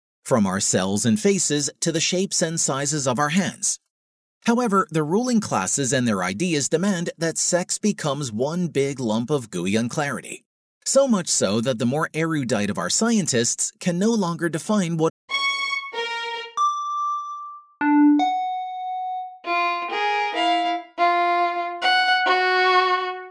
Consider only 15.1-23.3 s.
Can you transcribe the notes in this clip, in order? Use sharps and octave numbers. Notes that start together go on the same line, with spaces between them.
C#6
A#4
D6
D4
F#5
F4
G#4 A#4
E4 F5
F4
F#5
F#4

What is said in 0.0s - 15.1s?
from our cells and faces to the shapes and sizes of our hands. However, the ruling classes and their ideas demand that sex becomes one big lump of gooey unclarity. So much so that the more erudite of our scientists can no longer define what